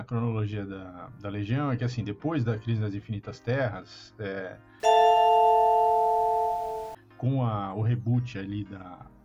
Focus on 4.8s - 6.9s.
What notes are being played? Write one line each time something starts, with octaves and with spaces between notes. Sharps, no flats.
A4 E5 F5 A5